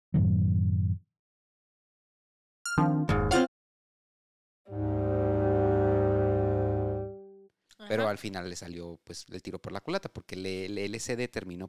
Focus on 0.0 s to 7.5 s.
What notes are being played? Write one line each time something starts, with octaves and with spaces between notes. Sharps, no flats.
F#2 A2 D#3 F#3
F6
D#3 F3 C4 D4
F1 D#2 G#2
C4 F4 C#5 F5 F#5 F6
D2 G#2 G3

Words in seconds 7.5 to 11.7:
Pero al final le salió pues el tiro por la culata, porque el, LSD terminó